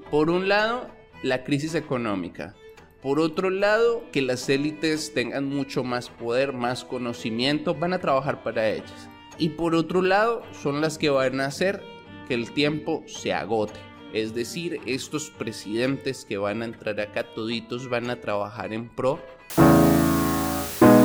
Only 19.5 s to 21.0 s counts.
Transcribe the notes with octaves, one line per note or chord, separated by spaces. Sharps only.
E2 C#3 E3 A3
B2 G#3 B3 D#4